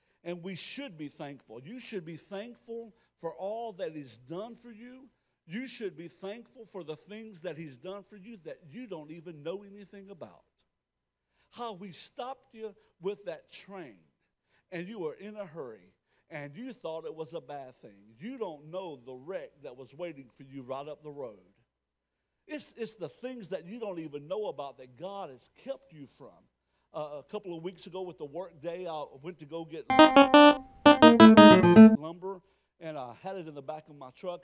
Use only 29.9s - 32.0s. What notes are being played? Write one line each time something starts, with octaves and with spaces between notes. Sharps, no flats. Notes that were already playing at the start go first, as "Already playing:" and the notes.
Already playing: C4
D#4
C#4
D4
C4 D4
A#3 D#4
A3 E4
G#3 D#4
F#3
F3
A3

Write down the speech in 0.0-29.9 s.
And we should be thankful. You should be thankful for all that He's done for you. You should be thankful for the things that He's done for you that you don't even know anything about. How He stopped you with that train and you were in a hurry and you thought it was a bad thing. You don't know the wreck that was waiting for you right up the road. It's, it's the things that you don't even know about that God has kept you from. Uh, a couple of weeks ago with the work day, I went to go get